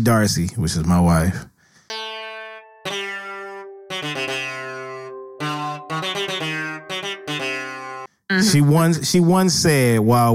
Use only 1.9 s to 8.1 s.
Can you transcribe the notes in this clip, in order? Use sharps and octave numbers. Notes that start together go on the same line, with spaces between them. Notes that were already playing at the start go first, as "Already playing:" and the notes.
Already playing: A3
F#3
G3
F#3
D3
C3
C3
D3
D#3
F#3
G3
F#3
D#3
F#3
G3
D3
C3